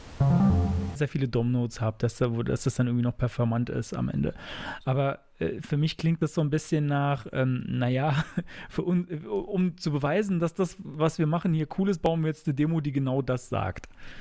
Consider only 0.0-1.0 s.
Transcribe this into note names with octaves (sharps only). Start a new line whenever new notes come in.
C#3
F3
G3
F2